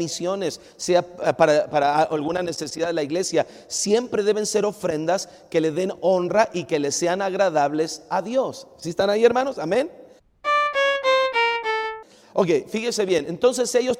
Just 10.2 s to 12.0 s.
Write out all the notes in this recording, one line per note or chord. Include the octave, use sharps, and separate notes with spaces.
D5
C#5
C5
A#4
A4